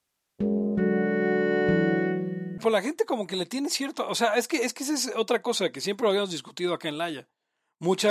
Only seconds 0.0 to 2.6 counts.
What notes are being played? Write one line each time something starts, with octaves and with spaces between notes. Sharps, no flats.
F#2 G#3
D3 F#3 F#4
E3 F#3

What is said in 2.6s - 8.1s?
pues la gente como que le tiene cierto, o sea, es que, es que esa es otra cosa que siempre habíamos discutido acá en Laia. Mucha